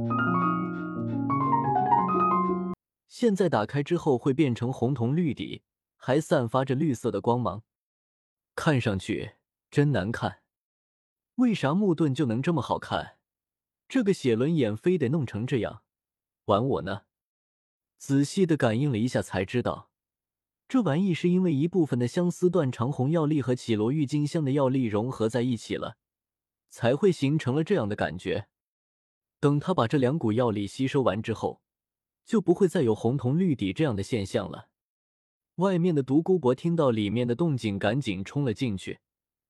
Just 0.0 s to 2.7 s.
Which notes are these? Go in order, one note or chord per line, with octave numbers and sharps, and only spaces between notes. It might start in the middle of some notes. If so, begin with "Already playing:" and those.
Already playing: A#2 F4
C4 D#6
F6
F3 D#6
C#6
D#4 D#6
F3
D#4
A#2
C#4
C#3 C#6
C6
A#3
A#5
C3 G#5
F#5
G#3
G#5
A#5
F#3 C6
D#6
F4
D#6
F#3 C6
F4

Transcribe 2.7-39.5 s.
现在打开之后会变成红铜绿底，还散发着绿色的光芒，看上去真难看。为啥木盾就能这么好看？这个血轮眼非得弄成这样，玩我呢？仔细的感应了一下，才知道这玩意是因为一部分的相思断肠红药力和绮罗郁金香的药力融合在一起了，才会形成了这样的感觉。等他把这两股药力吸收完之后，就不会再有红铜绿底这样的现象了。外面的独孤博听到里面的动静，赶紧冲了进去。